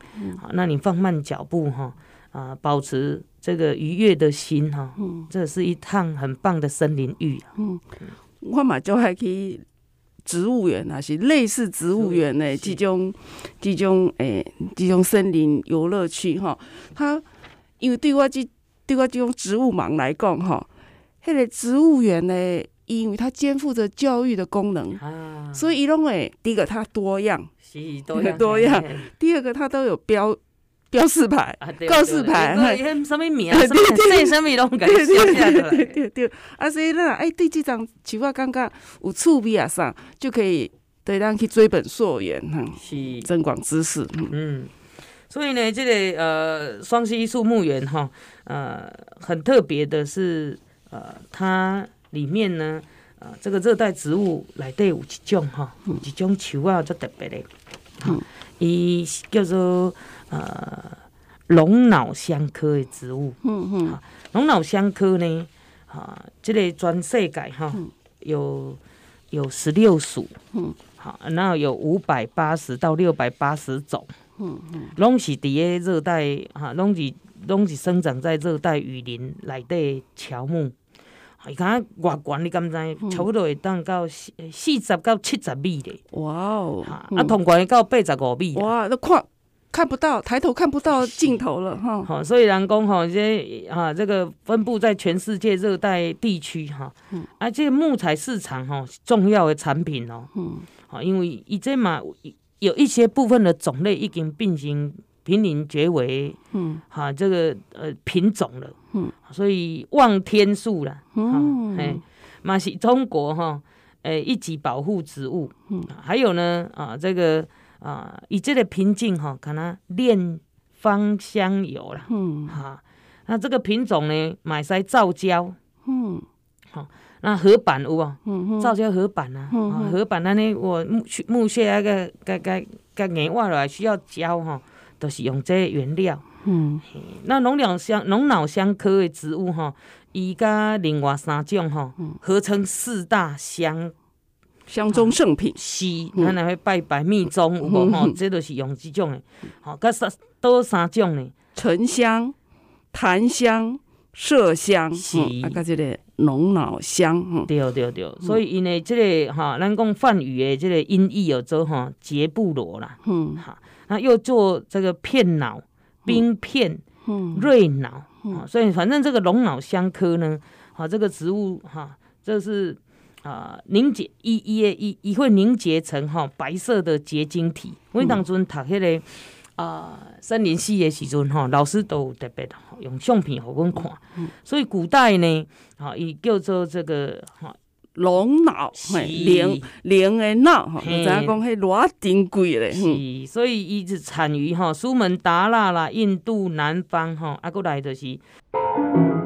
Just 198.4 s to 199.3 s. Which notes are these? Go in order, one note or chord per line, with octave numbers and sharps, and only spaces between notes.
A4 C5 F5 G#5 A#5 B5
D4 B4 F5 A5
E3 C#4 D#4 E4 F#4 A#4
G#4